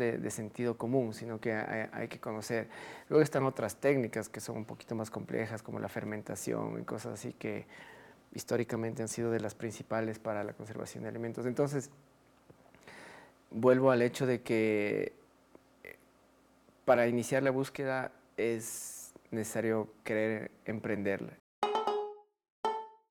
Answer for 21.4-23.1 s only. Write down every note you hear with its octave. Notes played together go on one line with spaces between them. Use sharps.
G#4
A4
G#4
A4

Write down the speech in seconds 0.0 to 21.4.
de, sentido común, sino que hay, hay, que conocer. Luego están otras técnicas que son un poquito más complejas, como la fermentación y cosas así que históricamente han sido de las principales para la conservación de alimentos. Entonces, vuelvo al hecho de que eh, para iniciar la búsqueda es necesario querer emprenderla